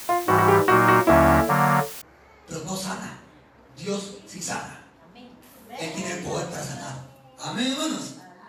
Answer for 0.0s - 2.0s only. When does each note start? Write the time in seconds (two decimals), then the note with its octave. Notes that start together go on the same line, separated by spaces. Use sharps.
0.09 F4
0.28 G#2 E3 G3 F#4
0.38 F#4
0.48 G4
0.68 A#2 F#3 A#3 D#4 F#4
0.88 F#4
1.07 D#2 D3 F#3 A#3 C#4 E4
1.48 D3 F#3 A#3